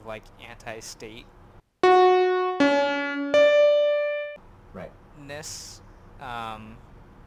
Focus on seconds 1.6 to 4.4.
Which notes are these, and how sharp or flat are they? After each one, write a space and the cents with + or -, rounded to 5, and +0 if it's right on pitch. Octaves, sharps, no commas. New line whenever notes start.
F#4 -15
C#4 +35
D5 +0